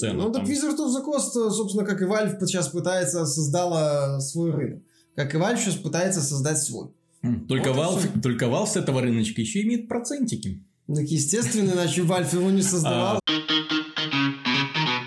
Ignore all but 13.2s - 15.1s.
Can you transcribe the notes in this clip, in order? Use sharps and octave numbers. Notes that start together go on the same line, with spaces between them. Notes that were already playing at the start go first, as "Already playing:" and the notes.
D#3
D#3
D#3
D#3
C#3
B2
C#3
D#3
B2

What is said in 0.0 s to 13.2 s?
цены. Ну, так Там- Wizard of the Coast, собственно, как и Valve сейчас пытается, создала свой рынок. Как и Valve сейчас пытается создать свой. Только, Вот Valve, только Valve с этого рыночка еще имеет процентики. Так, естественно, иначе Valve его не А, создавала.